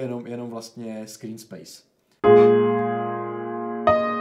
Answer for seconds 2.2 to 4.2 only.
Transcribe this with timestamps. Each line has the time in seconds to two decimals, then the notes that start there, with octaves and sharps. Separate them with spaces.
2.24 A#2 G#3 G#4
3.87 D#5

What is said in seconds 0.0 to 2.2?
jenom, jenom vlastně screen space.